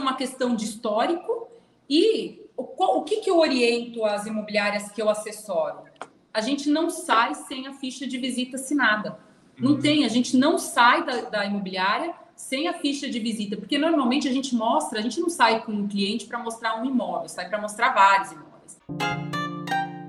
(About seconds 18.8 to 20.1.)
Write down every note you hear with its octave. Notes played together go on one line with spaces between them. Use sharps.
D3 F3
G#4 C5 F5
D3 F3
D3 F3 D5
G5 A#5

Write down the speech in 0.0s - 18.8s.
uma questão de histórico, e o, o que, que eu oriento às imobiliárias que eu assessoro? A gente não sai sem a ficha de visita assinada. Não uhum. tem, a gente não sai da, da, imobiliária sem a ficha de visita, porque normalmente a gente mostra, a gente não sai com um cliente para mostrar um imóvel, sai para mostrar vários imóveis.